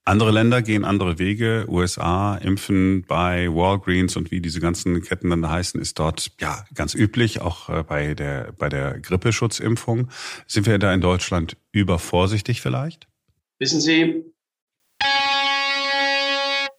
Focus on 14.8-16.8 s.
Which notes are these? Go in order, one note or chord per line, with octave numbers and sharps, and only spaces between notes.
C#5 G#5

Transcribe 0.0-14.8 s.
Andere Länder gehen andere Wege. USA impfen bei Walgreens und wie diese ganzen Ketten dann heißen, ist dort ja ganz üblich, auch äh, bei der, bei der Grippeschutzimpfung. Sind wir da in Deutschland übervorsichtig vielleicht? Wissen Sie,